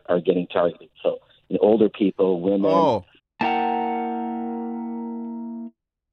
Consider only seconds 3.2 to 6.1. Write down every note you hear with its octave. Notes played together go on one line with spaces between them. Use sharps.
A#3 E4 A#4 F#5 G5 A5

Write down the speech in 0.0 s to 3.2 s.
are getting targeted. So you know, older people, women, Oh.